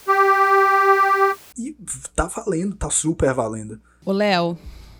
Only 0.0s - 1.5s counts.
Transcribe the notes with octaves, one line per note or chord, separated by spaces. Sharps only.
G4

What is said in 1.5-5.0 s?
E tá valendo, tá super valendo. Ô, Léo,